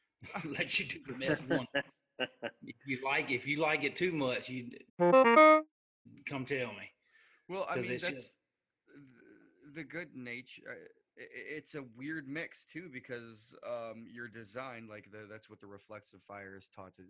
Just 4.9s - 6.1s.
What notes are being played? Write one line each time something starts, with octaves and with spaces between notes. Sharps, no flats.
F3
C4
A#3
D#4